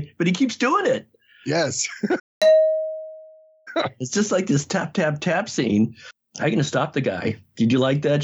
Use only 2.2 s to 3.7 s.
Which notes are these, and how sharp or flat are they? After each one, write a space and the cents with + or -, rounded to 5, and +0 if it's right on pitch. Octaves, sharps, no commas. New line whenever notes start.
D#5 +20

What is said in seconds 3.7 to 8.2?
It's just like this tap, tap, tap scene. How are you going to stop the guy? Did you like that,